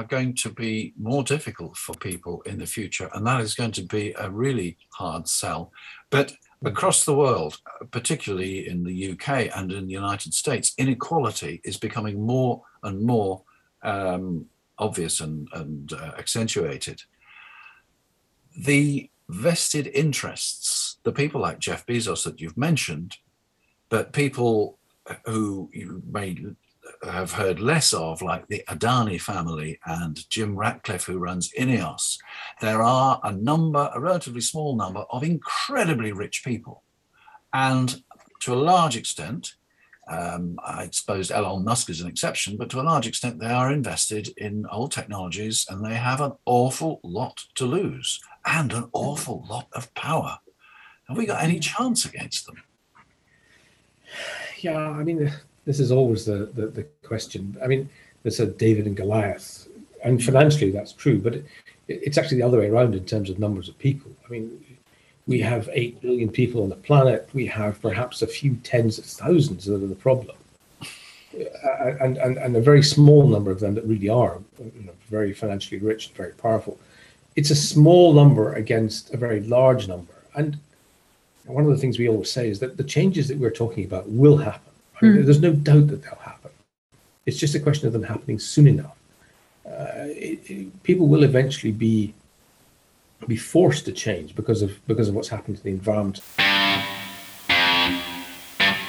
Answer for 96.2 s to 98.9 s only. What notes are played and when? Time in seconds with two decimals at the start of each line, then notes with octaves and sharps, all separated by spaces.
96.40 G2
97.51 F2
98.61 G2